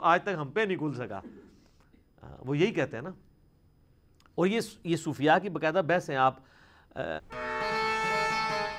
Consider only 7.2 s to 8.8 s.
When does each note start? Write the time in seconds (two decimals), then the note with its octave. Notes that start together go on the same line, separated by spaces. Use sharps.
7.32 B2 A4
7.61 G#3
7.72 A3
8.04 F#3
8.10 G#3
8.30 A3
8.50 G#3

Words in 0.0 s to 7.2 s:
آج تک ہم پہ نہیں کھل سکا۔ وہ یہی کہتے ہیں نا۔ اور یہ یہ صوفیاء کی باقاعدہ بحث ہیں۔ آپ